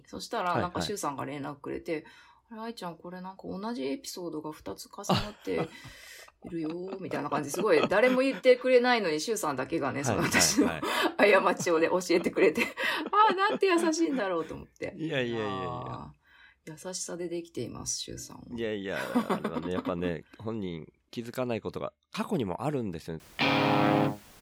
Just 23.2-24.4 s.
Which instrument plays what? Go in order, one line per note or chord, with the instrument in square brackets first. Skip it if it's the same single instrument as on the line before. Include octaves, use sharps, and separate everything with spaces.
[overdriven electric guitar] D#2 C#3 [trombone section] G#2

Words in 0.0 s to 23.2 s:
そしたら、はいはいなんかシュウさんが連絡くれて、あれ、愛ちゃん、これなんか同じエピソードが2つ重なって いるよ、みたいな感じですごい、誰も言ってくれないのに、シュウさんだけがね、その私のはいはいは 過ちをね、教えてくれて、ああ、なんて優しいんだろうと思って。い。いやいやいやいや。優しさでできています、シュウさんは。いやいや、あれはね、やっぱね、 本人気づかないことが過去にもあるんですよね。